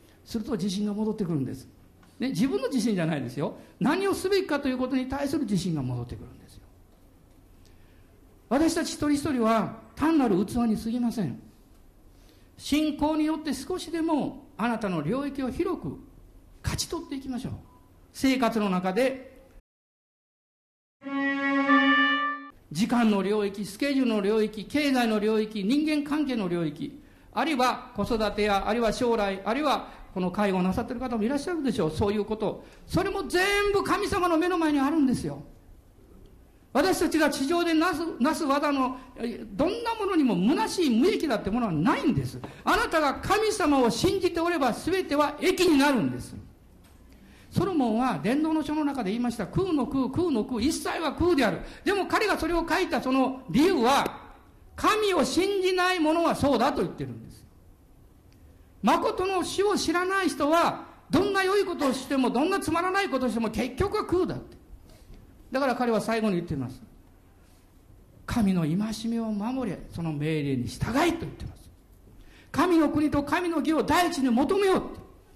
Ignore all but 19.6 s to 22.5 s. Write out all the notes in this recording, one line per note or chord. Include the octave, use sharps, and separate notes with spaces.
C#4
D5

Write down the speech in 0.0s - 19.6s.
すると自信が戻ってくるんです、ね、自分の自信じゃないですよ。何をすべきかということに対する自信が戻ってくるんですよ。私たち一人一人は単なる器に過ぎません。信仰によって少しでもあなたの領域を広く勝ち取っていきましょう。生活の中で